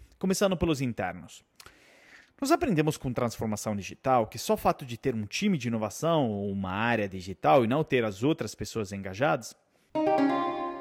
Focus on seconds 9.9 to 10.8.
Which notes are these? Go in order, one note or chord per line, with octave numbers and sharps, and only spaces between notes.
D#4
G4
C#4
F4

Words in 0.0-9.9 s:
começando pelos internos. Nós aprendemos com transformação digital que só o fato de ter um time de inovação ou uma área digital e não ter as outras pessoas engajadas